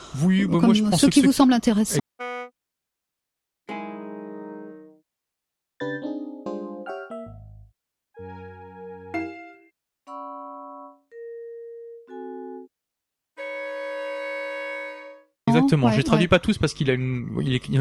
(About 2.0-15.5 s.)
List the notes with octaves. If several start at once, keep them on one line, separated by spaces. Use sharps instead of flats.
B3
D#3 F#3 G#3 D#4 E4 G#4
C#3 D4 G4 B4 G6 A6
C4 D4 D#4 G#4
G3 G#3 D4 F4 G#4 C5
G4 C#5 E5 F#5 G5 F6
A#3 E5
G#1
F#2 A#4 G#5
E4 G4 F5 C7 E7
C#4 D5 F#5 B5 C#6 E6
A#4
C4 F#4 A4 G#5
D#4 B4 C#5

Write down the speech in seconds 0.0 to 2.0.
Oui, bah, comme moi je pense ceux que qui vous semblent intéressants.